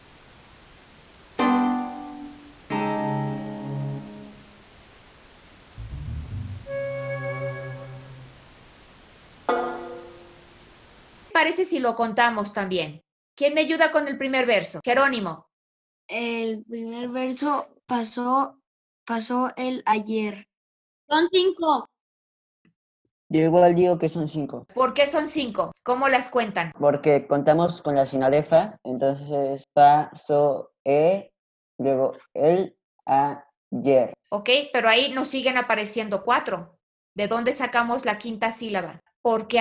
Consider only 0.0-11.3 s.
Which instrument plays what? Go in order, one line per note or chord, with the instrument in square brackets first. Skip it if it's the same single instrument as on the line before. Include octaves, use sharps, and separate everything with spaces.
[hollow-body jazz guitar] B3 D4 G5 C6
[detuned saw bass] C#3 [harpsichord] G#3 [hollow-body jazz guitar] D#4 G4 [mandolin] A5 A#5 E6
[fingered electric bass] A1
F1 C2 D3
D1 D#2 A#2
F#1 G2 B2
[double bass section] C3 [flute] C#5
[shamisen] F3 B3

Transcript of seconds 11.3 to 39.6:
parece si lo contamos también? ¿Quién me ayuda con el primer verso? Jerónimo. El primer verso pasó, pasó el ayer. Son cinco. Yo igual digo que son cinco, ¿Por qué son cinco? ¿Cómo las cuentan? porque contamos con la sinalefa, entonces pa, so, e, luego el, ayer. ¿Ok? Pero ahí nos siguen apareciendo cuatro. ¿De dónde sacamos la quinta sílaba? Porque